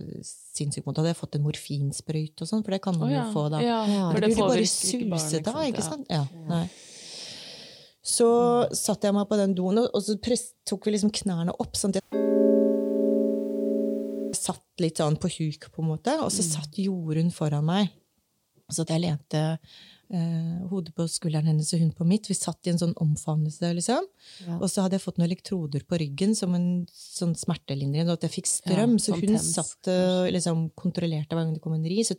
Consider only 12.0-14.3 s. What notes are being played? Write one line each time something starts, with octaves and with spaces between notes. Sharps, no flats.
A3 C#4 G4 G#4 C#5 D#5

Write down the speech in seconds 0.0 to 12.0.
sinnssykt vondt. Hadde jeg fått en morfinsprøyte og sånn, for det kan man oh, ja. jo få da. Ja, for det det burde bare suset suse ikke da, ikke Ja. sant? Ja, nei. Så satte jeg meg på den doen, og så tok vi liksom knærne opp, sånn at